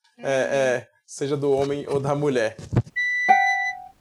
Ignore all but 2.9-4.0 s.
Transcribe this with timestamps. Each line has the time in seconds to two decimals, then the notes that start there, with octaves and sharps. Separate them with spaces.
2.96 B6
3.28 F#5 G5